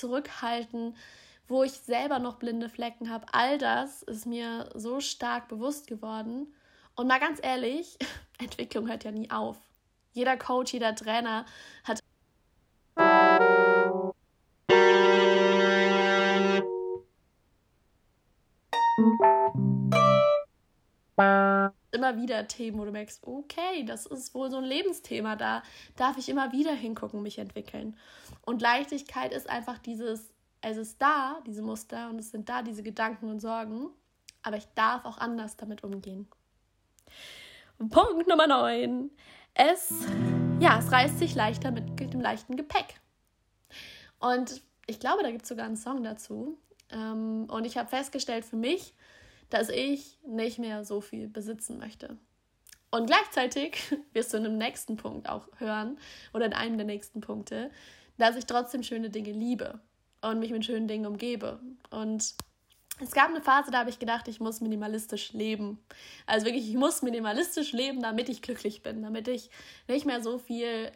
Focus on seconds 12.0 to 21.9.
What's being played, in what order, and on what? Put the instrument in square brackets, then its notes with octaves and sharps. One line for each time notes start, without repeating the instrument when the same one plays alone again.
[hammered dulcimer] F#3 G3 A5 [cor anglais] E4
[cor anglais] A#4
[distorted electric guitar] G3 [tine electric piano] F#4 A#4 A#5
[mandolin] A#5
[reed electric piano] A3 A#3
G4 E5 A5
C3 G3
[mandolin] D5 E5
[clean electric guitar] G3